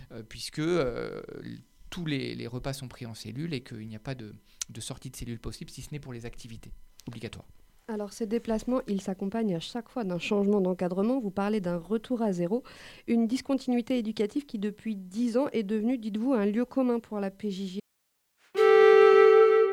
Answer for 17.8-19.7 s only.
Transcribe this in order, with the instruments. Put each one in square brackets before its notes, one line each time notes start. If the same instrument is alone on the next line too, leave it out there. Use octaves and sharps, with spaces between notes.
[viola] G4 [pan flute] A4